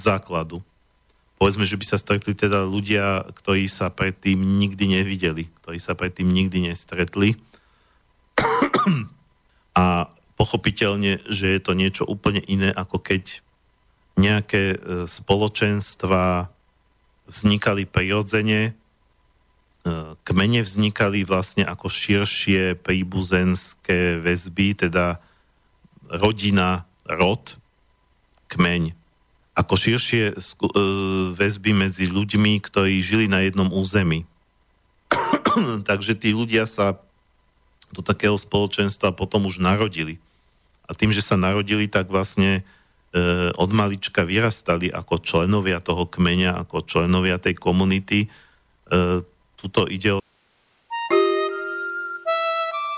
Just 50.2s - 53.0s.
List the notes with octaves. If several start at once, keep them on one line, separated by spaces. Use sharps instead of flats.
A#5
F4 G4 D#5
F6
E5
D6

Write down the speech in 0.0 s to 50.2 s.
základu. Povedzme, že by sa stretli teda ľudia, ktorí sa predtým nikdy nevideli, ktorí sa predtým nikdy nestretli. A pochopiteľne, že je to niečo úplne iné, ako keď nejaké e, spoločenstva vznikali prirodzene, e, kmene vznikali vlastne ako širšie príbuzenské väzby, teda rodina, rod, kmeň ako širšie e, väzby medzi ľuďmi, ktorí žili na jednom území. Takže tí ľudia sa do takého spoločenstva potom už narodili. A tým, že sa narodili, tak vlastne e, od malička vyrastali ako členovia toho kmeňa, ako členovia tej komunity. E, tuto ide o